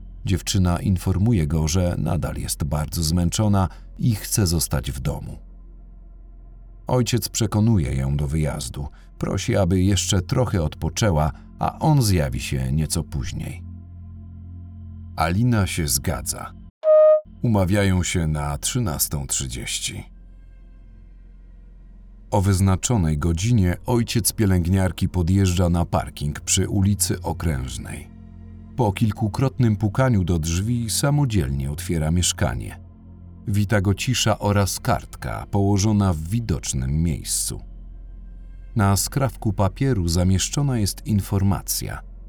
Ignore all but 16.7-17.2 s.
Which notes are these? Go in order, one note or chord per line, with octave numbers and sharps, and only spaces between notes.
D#5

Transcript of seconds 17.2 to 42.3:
Umawiają się na 13.30. O wyznaczonej godzinie ojciec pielęgniarki podjeżdża na parking przy ulicy Okrężnej. Po kilkukrotnym pukaniu do drzwi samodzielnie otwiera mieszkanie. Wita go cisza oraz kartka położona w widocznym miejscu. Na skrawku papieru zamieszczona jest informacja.